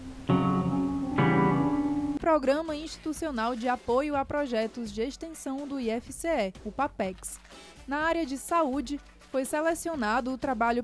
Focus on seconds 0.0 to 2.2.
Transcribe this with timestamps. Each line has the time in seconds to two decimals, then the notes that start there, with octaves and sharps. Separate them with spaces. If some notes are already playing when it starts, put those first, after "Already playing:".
Already playing: C4
0.29 F2 C#3 F#3
0.73 C#4
0.88 C#4
1.03 C4
1.12 D4
1.18 C#3 E3 G3 B3 C#4
1.32 C#4
1.48 D4
1.62 D4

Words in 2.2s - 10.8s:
Programa Institucional de Apoio a Projetos de Extensão do IFCE, o PAPEX. Na área de saúde, foi selecionado o trabalho